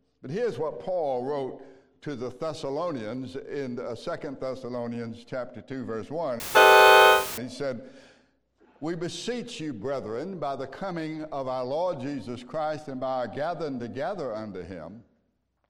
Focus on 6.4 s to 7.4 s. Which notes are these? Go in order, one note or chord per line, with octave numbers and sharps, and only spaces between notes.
G4 A4 B4 C5 D#5